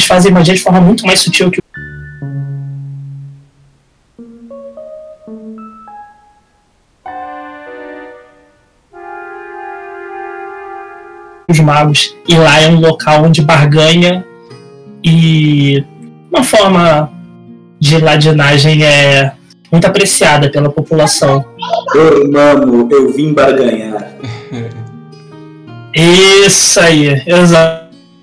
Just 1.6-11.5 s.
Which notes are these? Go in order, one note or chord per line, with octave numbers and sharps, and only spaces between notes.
D2 F#6 A6
C#3
A#3
C#5
D#5
A3
E6
G#5
D4 C5 F#5 A6
B2 D#4
F4 G4 G#4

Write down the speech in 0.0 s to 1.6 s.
fazem magia de forma muito mais sutil que